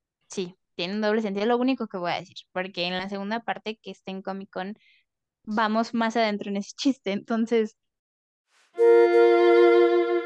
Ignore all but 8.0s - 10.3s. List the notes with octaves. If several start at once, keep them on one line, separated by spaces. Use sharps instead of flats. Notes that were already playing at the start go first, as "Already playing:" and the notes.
F4 A#4
A#4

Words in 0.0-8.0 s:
sí, tiene un doble sentido, lo único que voy a decir, porque en la segunda parte que está en Comic Con vamos más adentro en ese chiste, entonces,